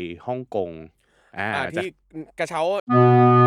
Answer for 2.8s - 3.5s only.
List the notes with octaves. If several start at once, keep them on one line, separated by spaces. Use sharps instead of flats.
B2 B3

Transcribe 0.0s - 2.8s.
ฮ่องกงอ่าอ่าจะที่กระเช้า